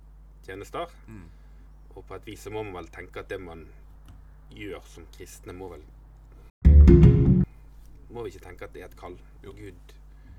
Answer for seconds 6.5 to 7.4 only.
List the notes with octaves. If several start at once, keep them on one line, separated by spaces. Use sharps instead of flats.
D2
D#3 F4
C#3
F#3